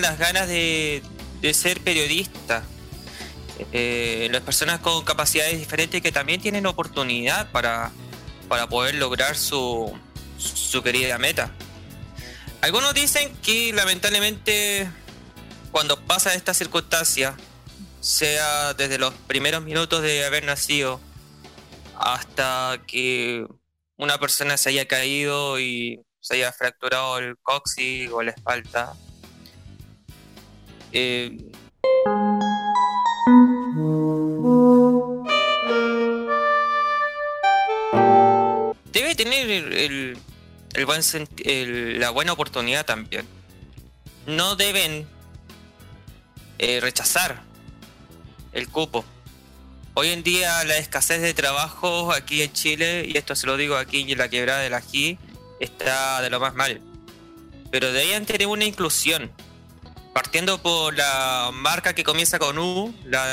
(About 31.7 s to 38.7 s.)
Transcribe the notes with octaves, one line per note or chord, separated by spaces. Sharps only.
C5
G#3
G#5
B5
A#5
B3
D#3
B3
D5 D#5
A#3 A#4
D5
G5
A4
A#2 A#3 G4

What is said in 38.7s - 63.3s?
debe tener el, el buen la buena oportunidad también. No deben eh, rechazar el cupo. Hoy en día la escasez de trabajo aquí en Chile, y esto se lo digo aquí en la quebrada del ají, está de lo más mal. Pero deberían tener una inclusión. Partiendo por la marca que comienza con U, la